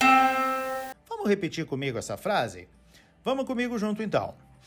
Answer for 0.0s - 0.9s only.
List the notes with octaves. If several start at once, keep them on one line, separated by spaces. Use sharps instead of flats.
C4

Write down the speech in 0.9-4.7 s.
Vamos repetir comigo essa frase? Vamos comigo junto então.